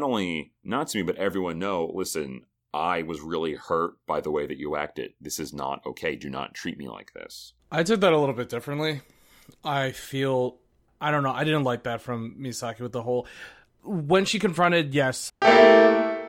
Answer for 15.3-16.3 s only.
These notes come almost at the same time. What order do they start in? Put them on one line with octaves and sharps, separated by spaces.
G4 A3 A#3 E4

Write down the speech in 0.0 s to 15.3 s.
only Natsumi but everyone know. Listen, I was really hurt by the way that you acted. This is not okay. Do not treat me like this. I did that a little bit differently. I feel I don't know. I didn't like that from Misaki with the whole when she confronted yes